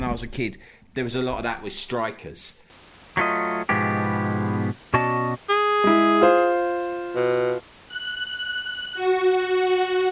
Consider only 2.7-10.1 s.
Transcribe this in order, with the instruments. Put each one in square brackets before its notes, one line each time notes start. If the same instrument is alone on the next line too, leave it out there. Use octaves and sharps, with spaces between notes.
[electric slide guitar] F#3 A3 F4 D#5
G#2 B2 F3 G#3 B3 G4
B2 C#4 F#4 D5 D#5 A5
[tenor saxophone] G#4
[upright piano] G#3 E4
F4 C5
[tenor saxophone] B2
[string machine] F#6
F#4